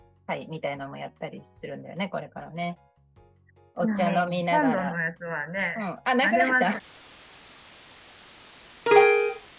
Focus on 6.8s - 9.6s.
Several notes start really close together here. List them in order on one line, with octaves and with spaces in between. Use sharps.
A#4 G#4 G5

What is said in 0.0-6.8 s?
会みたいなのもやったりするんだよね、これからね。お茶飲みながら。のやつはね。うん。あ、なくなった？